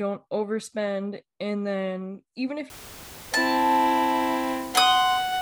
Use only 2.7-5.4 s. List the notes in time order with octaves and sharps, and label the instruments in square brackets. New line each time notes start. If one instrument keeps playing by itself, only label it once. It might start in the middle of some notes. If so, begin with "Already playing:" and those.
[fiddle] C4 E4 [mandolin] A5
[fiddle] F#5 [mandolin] C6 D#6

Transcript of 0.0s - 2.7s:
don't overspend. And then even if